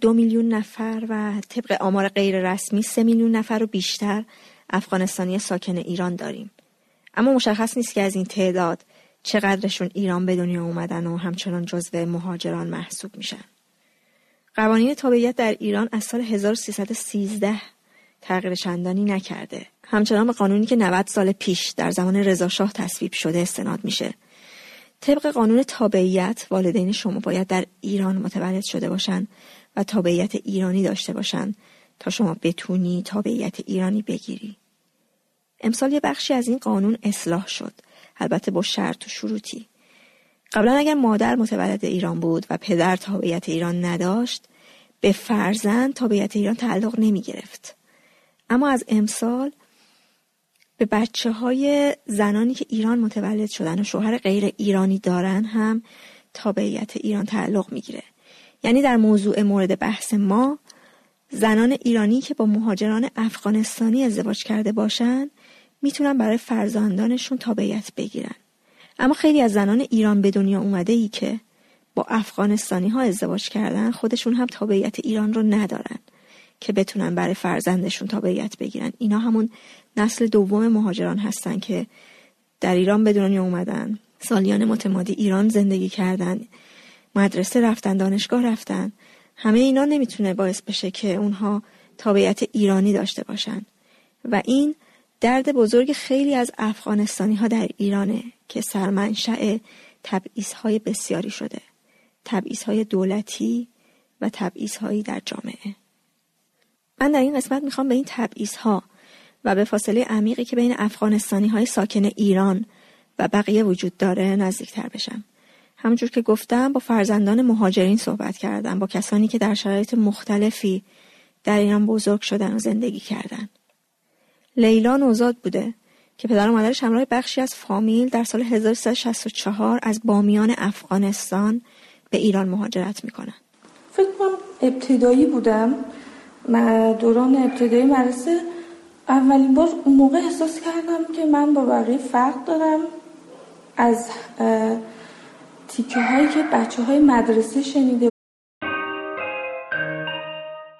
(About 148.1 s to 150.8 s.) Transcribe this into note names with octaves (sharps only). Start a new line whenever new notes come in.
D#4 G4 C#5 D#5 A#5
C5 E5 F5 G#5
D#3 C#5 D#5 G6
D#5 A#5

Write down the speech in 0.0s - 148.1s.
دو میلیون نفر و طبق آمار غیر رسمی سه میلیون نفر و بیشتر افغانستانی ساکن ایران داریم. اما مشخص نیست که از این تعداد چقدرشون ایران به دنیا اومدن و همچنان جزو مهاجران محسوب میشن. قوانین تابعیت در ایران از سال 1313 تغییر چندانی نکرده. همچنان به قانونی که 90 سال پیش در زمان رضاشاه تصویب شده استناد میشه. طبق قانون تابعیت والدین شما باید در ایران متولد شده باشند و تابعیت ایرانی داشته باشند تا شما بتونی تابعیت ایرانی بگیری. امسال یه بخشی از این قانون اصلاح شد البته با شرط و شروطی. قبلا اگر مادر متولد ایران بود و پدر تابعیت ایران نداشت به فرزند تابعیت ایران تعلق نمی گرفت. اما از امسال به بچه های زنانی که ایران متولد شدن و شوهر غیر ایرانی دارن هم تابعیت ایران تعلق می‌گیره یعنی در موضوع مورد بحث ما زنان ایرانی که با مهاجران افغانستانی ازدواج کرده باشند می‌تونن برای فرزندانشون تابعیت بگیرن. اما خیلی از زنان ایران به دنیا اومده ای که با افغانستانی ها ازدواج کردن خودشون هم تابعیت ایران رو ندارن که بتونن برای فرزندشون تابعیت بگیرن. اینا همون نسل دوم مهاجران هستن که در ایران به دنیا اومدن سالیان متمادی ایران زندگی کردن مدرسه رفتن دانشگاه رفتن. همه اینا نمی‌تونه باعث بشه که اونها تابعیت ایرانی داشته باشن. و این درد بزرگ خیلی از افغانستانی ها در ایرانه که سرمنشأ تبعیض های بسیاری شده. تبعیض های دولتی و تبعیض هایی در جامعه. من در این قسمت می‌خوام به این تبعیض ها و به فاصله عمیقی که بین افغانستانی های ساکن ایران و بقیه وجود داره نزدیکتر بشم. همونجور که گفتم با فرزندان مهاجرین صحبت کردم با کسانی که در شرایط مختلفی در ایران بزرگ شدن و زندگی کردن. لیلا نوزاد بوده که پدر و مادرش همراه بخشی از فامیل در سال 1364 از بامیان افغانستان به ایران مهاجرت می‌کنن. فکر کنم ابتدایی بودم. دوران ابتدایی مدرسه اولین بار اون موقع احساس کردم که من با بقیه فرق دارم. از تیکه هایی که بچه های مدرسه شنیده